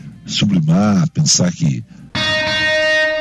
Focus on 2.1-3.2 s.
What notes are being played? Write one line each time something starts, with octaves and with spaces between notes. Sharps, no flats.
D#4
D#4